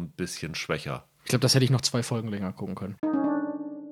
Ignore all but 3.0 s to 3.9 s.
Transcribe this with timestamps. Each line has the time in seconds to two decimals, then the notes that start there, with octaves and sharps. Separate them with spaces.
3.03 D#4
3.14 C#4
3.24 D4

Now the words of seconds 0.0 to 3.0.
ein bisschen schwächer. Ich glaube, das hätte ich noch zwei Folgen länger gucken können.